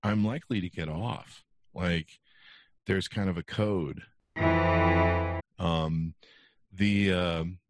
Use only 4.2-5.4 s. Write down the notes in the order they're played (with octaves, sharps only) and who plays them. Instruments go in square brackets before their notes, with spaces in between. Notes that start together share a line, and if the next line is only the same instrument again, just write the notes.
[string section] F2 E3